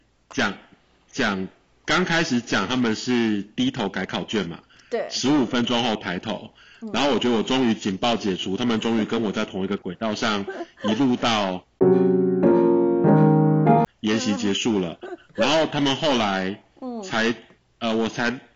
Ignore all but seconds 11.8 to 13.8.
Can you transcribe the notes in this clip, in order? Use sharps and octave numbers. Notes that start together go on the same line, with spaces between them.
C3 F#3 C#4 F#4
F3 A#3 C#4
D#3 G#3 C#4
F3 A#3 F4 G#4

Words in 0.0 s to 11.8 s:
讲讲刚开始讲他们是低头改考卷嘛，对，十五分钟后抬头，嗯、然后我觉得我终于警报解除，他们终于跟我在同一个轨道上，一路到。